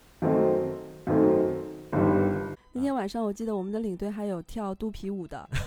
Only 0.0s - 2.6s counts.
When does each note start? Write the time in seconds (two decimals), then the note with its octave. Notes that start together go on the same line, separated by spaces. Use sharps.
0.22 F#2 D#3 A3 C4 D#4
1.07 F#2 D#3 A3 C4 D#4
1.92 G1 G2 D#3 G3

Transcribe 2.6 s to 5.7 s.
那天晚上我记得我们的领队还有跳肚皮舞的